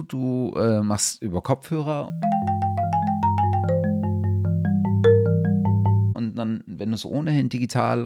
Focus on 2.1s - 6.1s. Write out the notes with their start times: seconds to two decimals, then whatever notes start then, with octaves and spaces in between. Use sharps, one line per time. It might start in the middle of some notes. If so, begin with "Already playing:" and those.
Already playing: E3
2.22 G#3 F5
2.32 G5
2.42 G2
2.47 G5
2.62 G2 G5
2.78 F5
2.83 E3
2.93 G#5
3.03 G#3 G5
3.23 G2 A#5
3.38 G#5
3.43 G2
3.53 G5
3.64 E3 C5
3.84 G#3
4.04 G2
4.24 G2
4.45 E3
4.65 G3
4.85 G#2
5.04 G#2 A#4
5.25 E3
5.45 G3
5.66 G#2
5.85 G#2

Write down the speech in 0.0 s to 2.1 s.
Du äh, machst über Kopfhörer